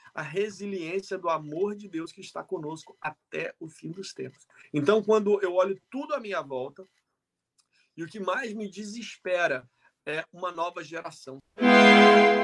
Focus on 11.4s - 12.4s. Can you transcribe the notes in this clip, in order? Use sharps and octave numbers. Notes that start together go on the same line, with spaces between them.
G#3 B3 E4 F5 G5 C6